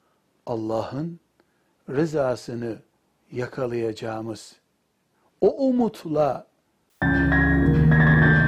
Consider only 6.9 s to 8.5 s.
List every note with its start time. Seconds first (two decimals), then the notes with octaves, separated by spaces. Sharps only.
7.02 C#2 C#3 E3 G6 A6
7.32 G#6 A#6
7.62 F1 D#2 D#3
7.91 G#6 A#6
8.00 A6
8.07 G#6 A#6
8.22 D3 G6 A6